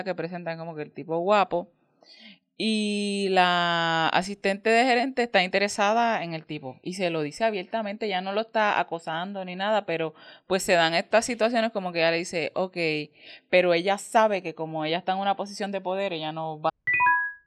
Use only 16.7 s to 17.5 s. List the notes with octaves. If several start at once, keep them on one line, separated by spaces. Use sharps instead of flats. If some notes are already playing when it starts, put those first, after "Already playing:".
B6
D#7
B5
G#6